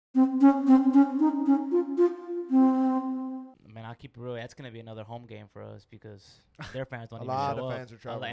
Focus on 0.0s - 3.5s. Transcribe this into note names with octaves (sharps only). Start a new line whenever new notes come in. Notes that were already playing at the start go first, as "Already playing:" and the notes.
C4
C#4
C4
C#4
D#4
C#4
F4
F4
C4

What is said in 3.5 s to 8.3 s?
Man, I'll keep it real. That's gonna be another home game for us because their fans don't A even lot show of up. fans are traveling.